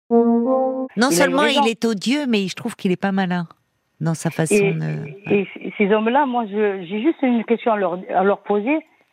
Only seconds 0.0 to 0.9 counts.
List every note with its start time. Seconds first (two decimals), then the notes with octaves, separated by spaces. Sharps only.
0.11 A#3
0.46 C4